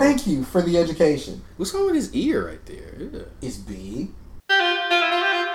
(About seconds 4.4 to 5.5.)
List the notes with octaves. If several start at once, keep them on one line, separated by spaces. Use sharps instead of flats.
G4
F4
F4
E4
F4
G4
F4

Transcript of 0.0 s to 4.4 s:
Thank you for the education. What's wrong with his ear right there? Ew. It's big.